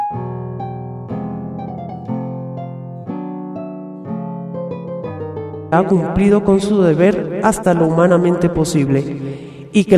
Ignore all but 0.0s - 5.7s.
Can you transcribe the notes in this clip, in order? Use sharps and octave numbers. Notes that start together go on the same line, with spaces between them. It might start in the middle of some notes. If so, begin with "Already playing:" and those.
Already playing: G#5
E2 B2 F#3
G5
F2 C3 E3 G#3 B3
G5
F#5
F5
F#5
C3 F3 A3
F5
D#3 F#3 B3 D4
E5
C#3 F3 A3
C5
B4
C5
G2 D#3 G3 B4
A#4
A4
A4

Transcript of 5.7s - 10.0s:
ha cumplido con su deber hasta lo humanamente posible y que